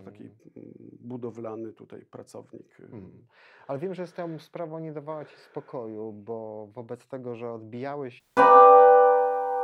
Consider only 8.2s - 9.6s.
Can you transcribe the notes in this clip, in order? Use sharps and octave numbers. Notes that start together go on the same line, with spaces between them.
B4 D5 G5 A#5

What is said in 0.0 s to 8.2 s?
taki mm, budowlany tutaj pracownik. y. Ale wiem, że z tą sprawą nie dawała ci spokoju, bo wobec tego, że odbijałeś